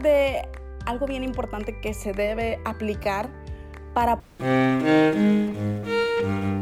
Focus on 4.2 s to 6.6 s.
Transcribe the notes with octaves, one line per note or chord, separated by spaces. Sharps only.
C3
D#3
G#3
G#2
A#4
G2